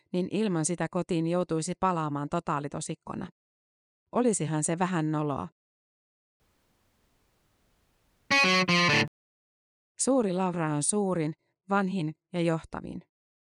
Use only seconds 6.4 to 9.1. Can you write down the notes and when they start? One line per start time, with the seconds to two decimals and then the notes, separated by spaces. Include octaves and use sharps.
8.31 C#4
8.44 F#3
8.69 F3
8.89 A2 D3